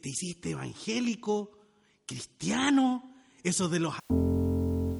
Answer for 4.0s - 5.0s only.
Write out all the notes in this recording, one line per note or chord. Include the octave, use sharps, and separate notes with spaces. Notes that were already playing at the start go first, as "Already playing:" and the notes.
F1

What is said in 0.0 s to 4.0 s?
te hiciste evangélico, cristiano, eso de los